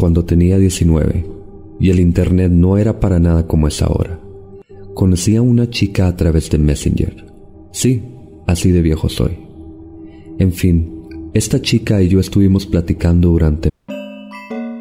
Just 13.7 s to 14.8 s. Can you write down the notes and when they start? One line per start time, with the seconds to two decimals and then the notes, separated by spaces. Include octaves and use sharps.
13.88 G#3 C4 D5 E7 F#7
14.31 B5 D6 B6 C7 E7
14.50 A#3 A4 C#5 F#5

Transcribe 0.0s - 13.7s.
cuando tenía 19 y el Internet no era para nada como es ahora conocí a una chica a través de Messenger. Sí, así de viejo soy. En fin, esta chica y yo estuvimos platicando durante